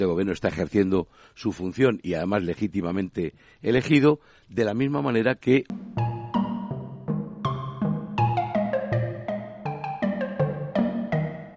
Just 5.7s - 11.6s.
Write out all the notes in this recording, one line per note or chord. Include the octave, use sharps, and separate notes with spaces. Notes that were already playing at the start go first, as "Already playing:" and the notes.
Already playing: G3 A#3
A#2 G#5
G3 A#3 A#5
C3
D#3 G#3
C3 C6
D#3 G#3
A#2 G#5
F5
G#3 D#5
C5
A#2 D5
G#3 D#5
D3 G5
G5
G3 A#3 D5
C5
D3 C5
G3 A#3 D5
D#3 D#5